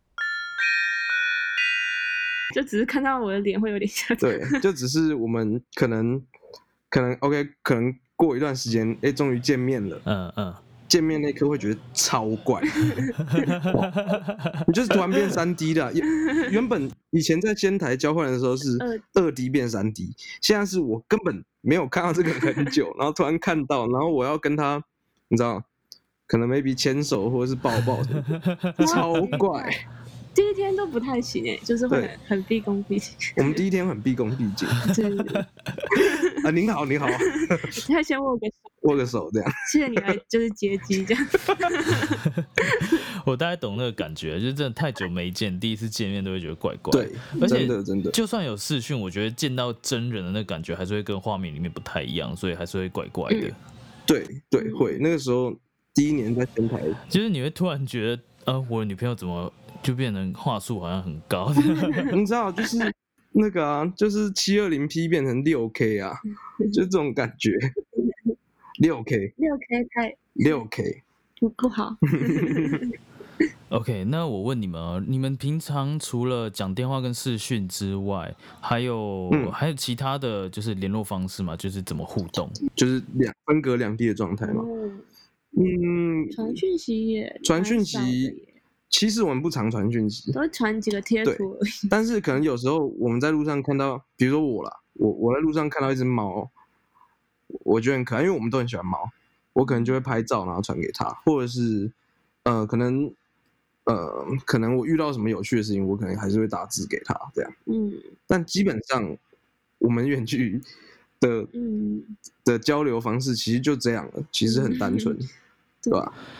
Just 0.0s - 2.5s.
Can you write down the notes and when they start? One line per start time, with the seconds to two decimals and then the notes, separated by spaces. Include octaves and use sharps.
0.18 F6 A6
0.58 G6 A#6 D7 D#7
1.10 F#6
1.57 B6 D#7 F7